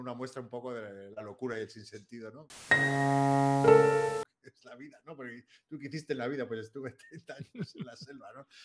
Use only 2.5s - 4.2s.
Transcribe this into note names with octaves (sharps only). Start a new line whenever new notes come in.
C#3 A#6
A4 A#4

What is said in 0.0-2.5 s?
una muestra un poco de la locura y el sinsentido, ¿no?